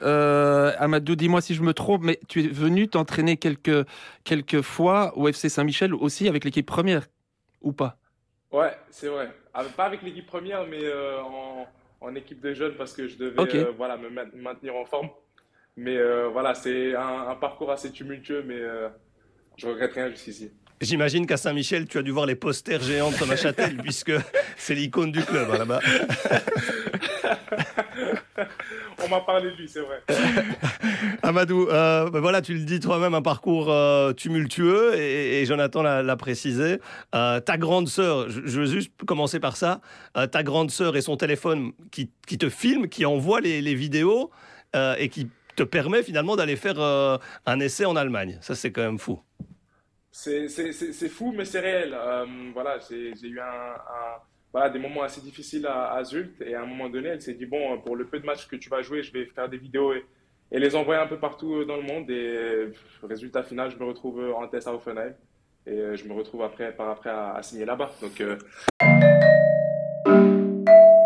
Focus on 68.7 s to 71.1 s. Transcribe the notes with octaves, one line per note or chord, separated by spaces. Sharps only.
D3 F3 A#3 F5
D5
D#5
G3 A#3 D4 G4
E5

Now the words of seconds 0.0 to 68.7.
Euh, Amadou, dis-moi si je me trompe, mais tu es venu t'entraîner quelques, quelques fois au FC Saint-Michel aussi avec l'équipe première, ou pas Ouais, c'est vrai. Ah, Pas avec l'équipe première, mais euh, en, en équipe de jeunes parce que je devais euh, voilà, me ma- maintenir en forme. Mais euh, voilà, c'est un, un parcours assez tumultueux, mais euh, je regrette rien jusqu'ici. J'imagine qu'à Saint-Michel, tu as dû voir les posters géants de Thomas Châtel, puisque c'est l'icône du club hein, là-bas. On m'a parlé de lui, c'est vrai. Amadou, euh, ben voilà, tu le dis toi-même, un parcours euh, tumultueux, et, et Jonathan l'a précisé. Euh, ta grande sœur, je, je veux juste commencer par ça, ta grande sœur et son téléphone qui, qui te filme, qui envoie les, les vidéos, et qui te permet finalement d'aller faire un essai en Allemagne. Ça, c'est quand même fou. C'est fou, mais c'est réel. Voilà, j'ai j'ai eu un, un- voilà, des moments assez difficiles à, à Zult et à un moment donné, elle s'est dit bon, pour le peu de matchs que tu vas jouer, je vais faire des vidéos et, et les envoyer un peu partout dans le monde. Et euh, résultat final, je me retrouve en test à Offenheim et euh, je me retrouve après par après à, à signer là-bas. Donc euh,